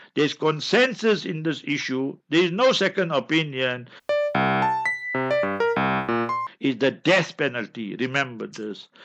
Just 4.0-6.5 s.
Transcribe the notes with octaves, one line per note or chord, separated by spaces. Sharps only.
D5
C2
A5
B6
C3
D5
G2
A#4
C2
A#2
C6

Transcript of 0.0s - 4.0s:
there's consensus in this issue. There is no second opinion.